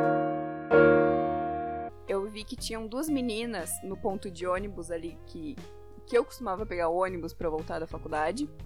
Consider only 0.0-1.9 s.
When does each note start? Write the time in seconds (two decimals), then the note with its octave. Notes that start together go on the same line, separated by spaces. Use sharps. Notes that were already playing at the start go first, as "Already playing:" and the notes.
Already playing: D#3 A#3 F4 A#4 C#5
0.71 D#3 A#3 F4 A#4 C#5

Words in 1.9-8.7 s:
eu vi que tinham duas meninas no ponto de ônibus ali que, que eu costumava pegar o ônibus para voltar da faculdade.